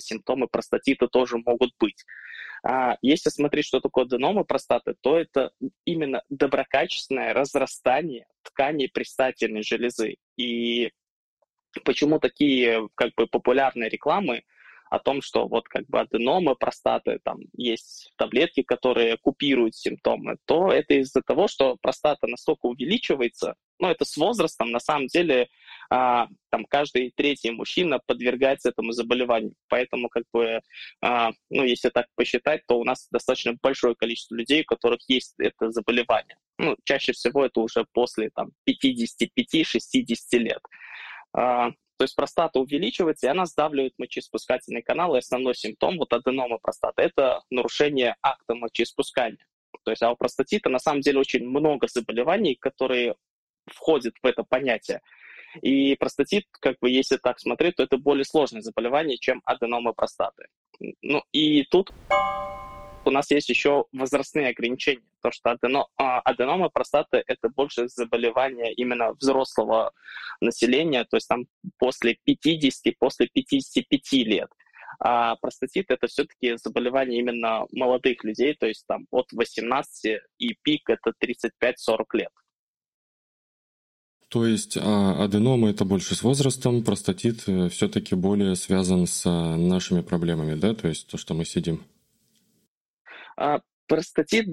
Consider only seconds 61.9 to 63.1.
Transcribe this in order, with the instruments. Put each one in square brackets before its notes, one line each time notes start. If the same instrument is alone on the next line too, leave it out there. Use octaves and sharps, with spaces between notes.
[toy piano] D5 G5 C6 D6 D#6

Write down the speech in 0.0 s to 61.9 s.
симптомы простатита тоже могут быть. А если смотреть, что такое аденома простаты, то это именно доброкачественное разрастание тканей предстательной железы. И почему такие как бы популярные рекламы о том, что вот как бы аденомы простаты, там есть таблетки, которые купируют симптомы, то это из-за того, что простата настолько увеличивается, ну, это с возрастом, на самом деле, а, там каждый третий мужчина подвергается этому заболеванию. Поэтому, как бы, а, ну, если так посчитать, то у нас достаточно большое количество людей, у которых есть это заболевание. Ну, чаще всего это уже после там 55-60 лет. А, то есть простата увеличивается, и она сдавливает мочеиспускательный канал, и основной симптом вот аденома простаты– это нарушение акта мочеиспускания. То есть а у простатита на самом деле очень много заболеваний, которые входят в это понятие. И простатит, как бы, если так смотреть, то это более сложное заболевание, чем аденома простаты. Ну, и тут